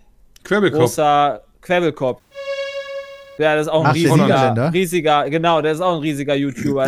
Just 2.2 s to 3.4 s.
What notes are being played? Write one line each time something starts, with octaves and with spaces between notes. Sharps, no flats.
C#5